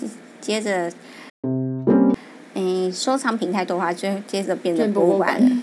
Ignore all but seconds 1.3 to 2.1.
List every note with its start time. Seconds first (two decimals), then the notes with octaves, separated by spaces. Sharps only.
1.44 C3
1.87 G3 A#3 C4 C#4